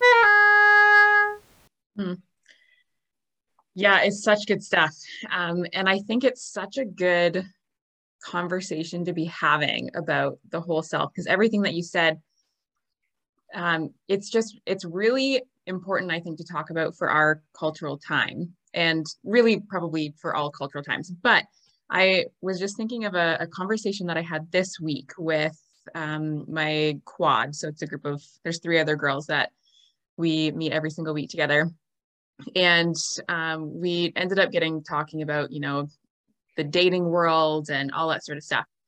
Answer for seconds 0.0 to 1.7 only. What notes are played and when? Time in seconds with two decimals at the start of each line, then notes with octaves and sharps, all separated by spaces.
0.02 B4
0.12 A#4
0.23 G#4